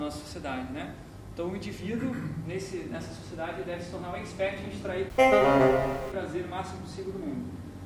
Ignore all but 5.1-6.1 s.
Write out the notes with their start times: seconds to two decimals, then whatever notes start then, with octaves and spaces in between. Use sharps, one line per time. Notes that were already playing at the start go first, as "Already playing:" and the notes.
5.18 C4
5.32 G#3
5.40 C3
5.45 C#3
5.59 C3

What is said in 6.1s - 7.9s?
prazer o máximo possível do mundo.